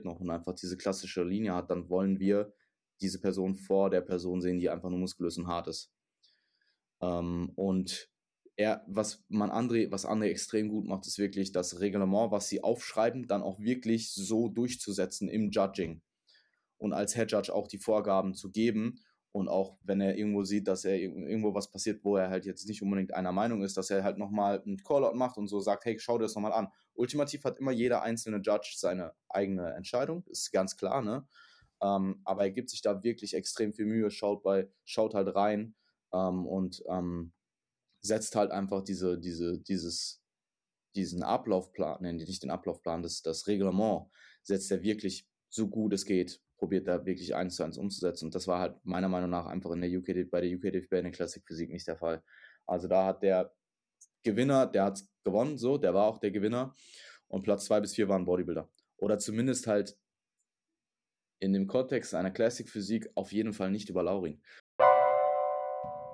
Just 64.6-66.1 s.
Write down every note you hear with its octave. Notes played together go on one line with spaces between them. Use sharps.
C5 D5 E5 F#5 B5 C6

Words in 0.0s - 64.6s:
noch und einfach diese klassische Linie hat, dann wollen wir diese Person vor der Person sehen, die einfach nur muskulös und hart ist. Ähm, und er, was man André, was André extrem gut macht, ist wirklich das Reglement, was sie aufschreiben, dann auch wirklich so durchzusetzen im Judging. Und als Head Judge auch die Vorgaben zu geben und auch wenn er irgendwo sieht, dass er irgendwo was passiert, wo er halt jetzt nicht unbedingt einer Meinung ist, dass er halt nochmal einen Callout macht und so sagt, hey, schau dir das nochmal an. Ultimativ hat immer jeder einzelne Judge seine eigene Entscheidung, ist ganz klar, ne? Ähm, aber er gibt sich da wirklich extrem viel Mühe, schaut bei, schaut halt rein ähm, und ähm, setzt halt einfach diese, diese, dieses, diesen Ablaufplan, nein, nicht den Ablaufplan, das, das Reglement setzt er wirklich so gut es geht probiert da wirklich eins zu eins umzusetzen. Und das war halt meiner Meinung nach einfach in der UK, bei der UKDFB in der Classic Physik nicht der Fall. Also da hat der Gewinner, der hat gewonnen, so, der war auch der Gewinner. Und Platz zwei bis vier waren Bodybuilder. Oder zumindest halt in dem Kontext einer Classic Physik auf jeden Fall nicht über Laurin.